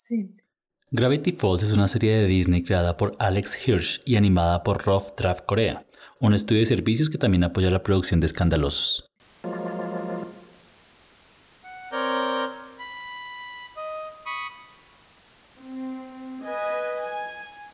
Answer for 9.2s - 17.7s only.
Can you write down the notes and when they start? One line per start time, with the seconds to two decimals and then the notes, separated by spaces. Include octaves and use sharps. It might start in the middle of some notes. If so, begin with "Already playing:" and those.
9.44 F3 F#3 G#3 A#3 F4
11.64 F#5
11.92 C4 A#4 C#5 D5 A#5 G6
12.79 B5
13.77 D#5
14.26 B5 C#6 D#6
15.58 C4
16.42 B4 D#5 G#5
17.00 G#5